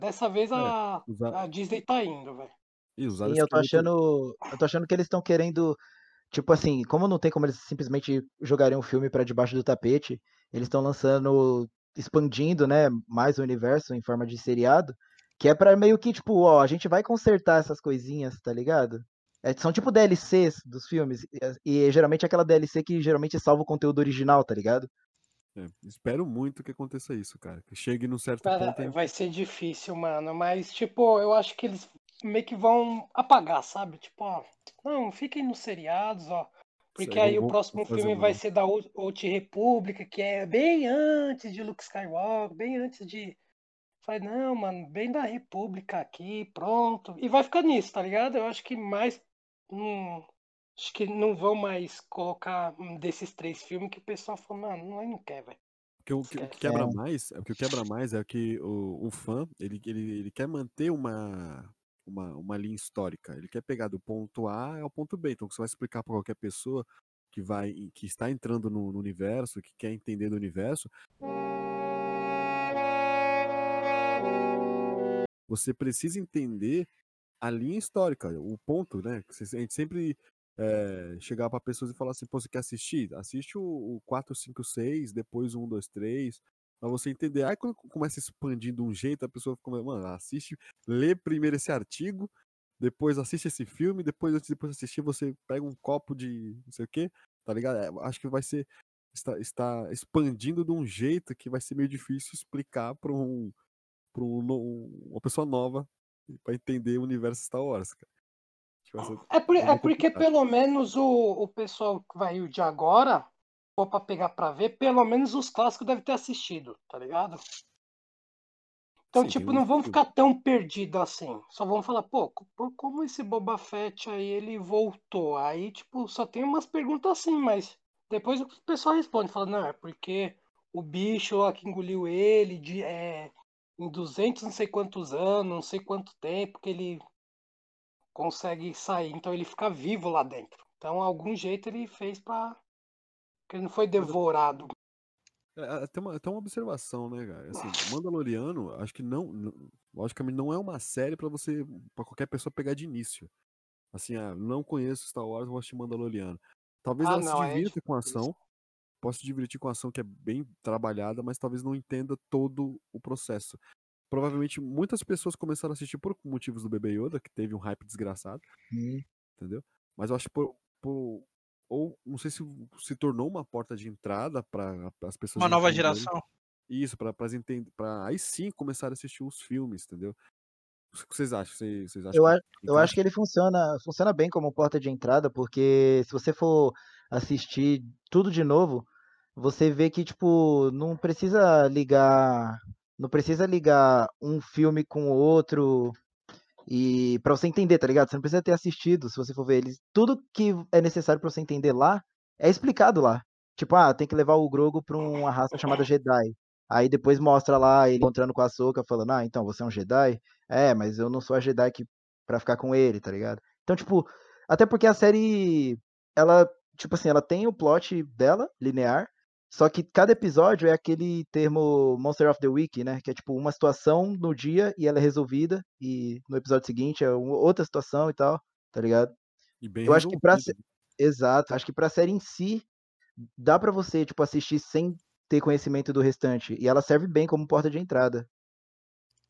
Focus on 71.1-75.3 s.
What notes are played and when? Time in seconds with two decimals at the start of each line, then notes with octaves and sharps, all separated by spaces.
71.22 D2 C#3 G3 A#3 C#4
72.70 A#2 A#3 C#4
73.44 C#4
73.81 C#4
74.18 B2 G3 B3 C#4
74.55 C#4
74.92 B3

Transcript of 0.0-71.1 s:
Dessa vez a, é, a Disney tá indo, velho. Sim, eu tô achando. Eu tô achando que eles estão querendo. Tipo assim, como não tem como eles simplesmente jogarem um filme para debaixo do tapete, eles estão lançando, expandindo, né, mais o universo em forma de seriado, que é para meio que tipo, ó, a gente vai consertar essas coisinhas, tá ligado? É, são tipo DLCs dos filmes, e, e geralmente é aquela DLC que geralmente salva o conteúdo original, tá ligado? É, espero muito que aconteça isso, cara. Que chegue num certo cara, ponto. Vai ser difícil, mano. Mas, tipo, eu acho que eles meio que vão apagar, sabe? Tipo, ó, não, fiquem nos seriados, ó. Porque aí, o próximo filme vai ser da Old República, que é bem antes de Luke Skywalker, bem antes de. Falei, não, mano, bem da República aqui, pronto. E vai ficar nisso, tá ligado? Eu acho que mais. Hum, Acho que não vão mais colocar desses três filmes que o pessoal falou, mano, não, não quer, velho. O, que, o que quebra mais, o que quebra mais é que o, o fã, ele, ele, ele quer manter uma, uma, uma linha histórica. Ele quer pegar do ponto A ao ponto B. Então, você vai explicar para qualquer pessoa que vai que está entrando no, no, universo, que quer entender do universo,